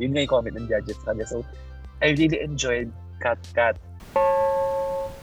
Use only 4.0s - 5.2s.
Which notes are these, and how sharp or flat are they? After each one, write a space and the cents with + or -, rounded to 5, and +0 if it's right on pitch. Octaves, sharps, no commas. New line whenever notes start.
C#5 -30 A5 +0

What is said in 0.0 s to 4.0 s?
Yun nga yung comment ng judges kanya. So, I really enjoyed Cat Cat